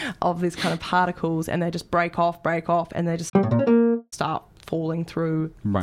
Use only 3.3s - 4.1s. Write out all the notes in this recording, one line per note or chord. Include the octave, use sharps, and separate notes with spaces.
G3
A2
A#2
C#4
A#3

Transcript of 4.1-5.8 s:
start falling through Right.